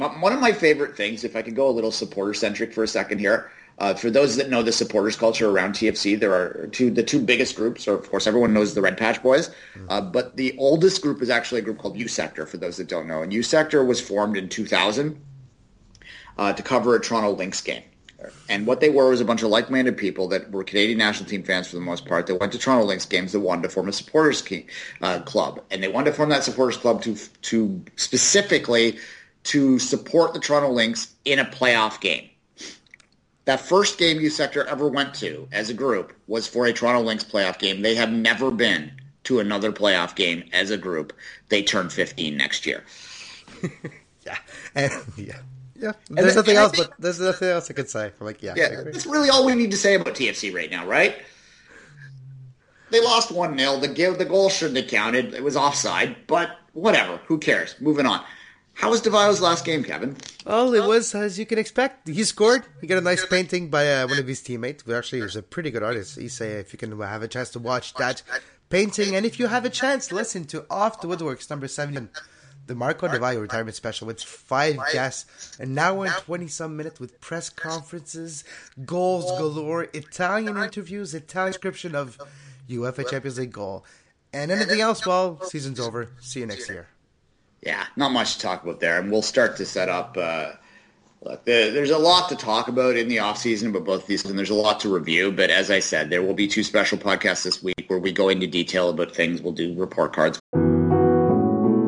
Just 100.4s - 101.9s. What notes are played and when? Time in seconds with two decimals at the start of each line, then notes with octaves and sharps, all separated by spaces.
100.53 F#2 E3 B3
100.90 F#2 E3 B3 F#4
101.27 A2 G#3 C#4 F#4
101.63 B2 A3 E4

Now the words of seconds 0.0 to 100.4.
One of my favorite things, if I could go a little supporter centric for a second here, uh, for those that know the supporters culture around TFC, there are two the two biggest groups. So of course, everyone knows the Red Patch Boys, uh, but the oldest group is actually a group called U Sector. For those that don't know, and U Sector was formed in 2000 uh, to cover a Toronto Lynx game. And what they were was a bunch of like-minded people that were Canadian national team fans for the most part. They went to Toronto Lynx games. They wanted to form a supporters key, uh, club, and they wanted to form that supporters club to to specifically to support the Toronto Lynx in a playoff game. That first game U Sector ever went to as a group was for a Toronto Lynx playoff game. They have never been to another playoff game as a group. They turn 15 next year. yeah, and, yeah. Yeah, there's nothing else, think, but there's nothing else I could say. I'm like, yeah, yeah, that's really all we need to say about TFC right now, right? They lost one 0 The the goal shouldn't have counted. It was offside, but whatever. Who cares? Moving on. How was Di Vaio's last game, Kevin? Well, it was as you can expect. He scored. He got a nice painting by uh, one of his teammates, who actually is a pretty good artist. He say if you can have a chance to watch that painting, and if you have a chance, listen to Off the Woodworks number seven the Marco Di Vaio retirement special with five guests, an hour and 20 some minutes with press conferences, goals galore, Italian interviews, Italian description of UEFA Champions League goal. And anything else, well, season's over. See you next year. Yeah, not much to talk about there. And we'll start to set up. Uh, look, the, there's a lot to talk about in the off season about both these, and there's a lot to review. But as I said, there will be two special podcasts this week where we go into detail about things. We'll do report cards.